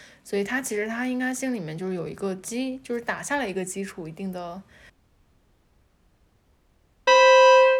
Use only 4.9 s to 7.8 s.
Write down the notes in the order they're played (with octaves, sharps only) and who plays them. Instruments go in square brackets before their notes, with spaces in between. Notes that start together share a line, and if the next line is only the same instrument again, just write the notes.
[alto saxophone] C5 [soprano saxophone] B5